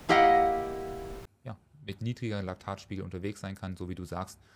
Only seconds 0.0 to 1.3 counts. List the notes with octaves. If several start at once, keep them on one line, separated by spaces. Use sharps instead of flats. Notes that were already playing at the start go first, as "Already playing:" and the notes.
A#3 E4 G4 D#5 F5 F#5